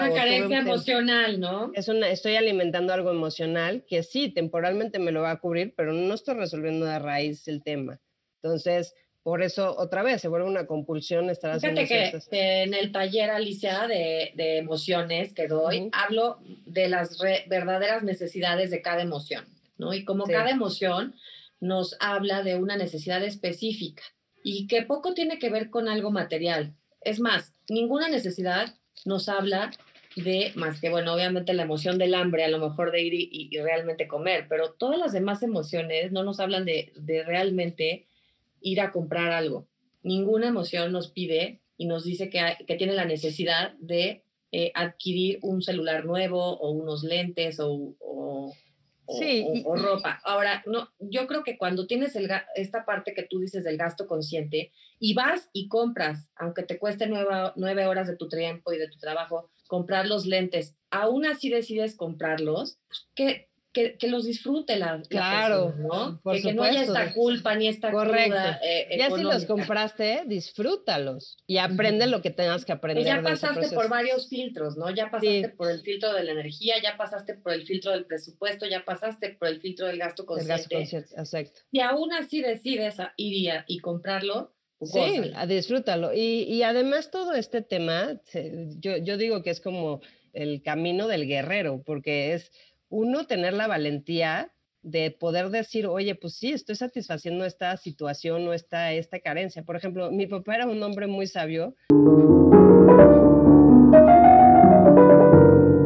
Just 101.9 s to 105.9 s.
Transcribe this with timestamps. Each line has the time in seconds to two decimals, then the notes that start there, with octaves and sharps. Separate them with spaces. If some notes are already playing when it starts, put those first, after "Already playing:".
Already playing: D3 G#4
102.06 D#3
102.29 F2
102.52 F#3 G#4
102.69 A#4
102.75 D#3
102.88 B4
102.98 D2 D5
103.23 D3
103.46 D2
103.69 B3
103.93 B3 D#5
104.08 F5
104.16 B3
104.24 F#5
104.39 B3 F#5
104.55 F5
104.63 F#3
104.70 D#5
104.85 D3 D5
104.97 B4
105.09 D3 D5
105.20 B4
105.32 F#1 A#4
105.56 D3